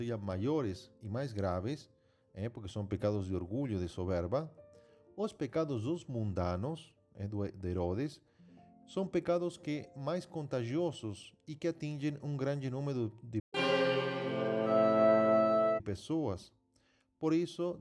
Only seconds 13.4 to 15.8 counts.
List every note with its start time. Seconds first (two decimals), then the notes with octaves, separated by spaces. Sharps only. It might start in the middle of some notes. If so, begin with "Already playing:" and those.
13.54 C3 F3 G4 G#4
14.19 A2
14.65 E5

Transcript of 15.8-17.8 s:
pessoas. Por isso,